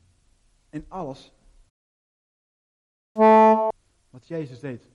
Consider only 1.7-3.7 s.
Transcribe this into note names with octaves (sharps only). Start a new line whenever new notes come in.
A3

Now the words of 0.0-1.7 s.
in alles